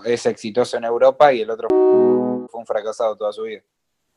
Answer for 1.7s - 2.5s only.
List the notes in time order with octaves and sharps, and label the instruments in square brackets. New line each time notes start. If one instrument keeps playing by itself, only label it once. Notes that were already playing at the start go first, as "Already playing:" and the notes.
Already playing: [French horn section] D#4 F#4
B2 G#3 B3